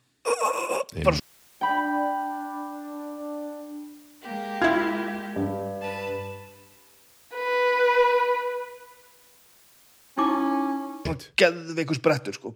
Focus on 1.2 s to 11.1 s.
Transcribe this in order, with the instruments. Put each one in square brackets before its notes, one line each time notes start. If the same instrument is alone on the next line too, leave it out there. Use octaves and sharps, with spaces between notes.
[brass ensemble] D4 [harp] G5 B5
[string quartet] G#3 A#3 G4
[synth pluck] E4 F4 [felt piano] G#6
[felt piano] G2
[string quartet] B4 A5
[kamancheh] B4
[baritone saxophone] C#4 [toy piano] D#4 E4 D6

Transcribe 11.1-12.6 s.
svona geðveikus brettur sko.